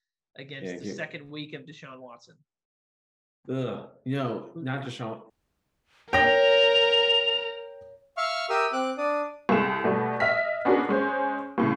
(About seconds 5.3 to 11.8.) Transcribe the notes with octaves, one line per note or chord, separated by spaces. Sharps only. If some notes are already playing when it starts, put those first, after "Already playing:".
A#4 C#5 G5 A#6 F7
E5 F5 C#6 F6
G4 A#4 E5 D#6 E6
C4 D6 F#6
D4 D5 D#6
C2 G#3 A4 E7
B2 G3 A3
D#5 E5 F6 B6
B3 C#4 D4 F#4 G#4 A#4
G#3 C#4 C5
C2 A2 C#3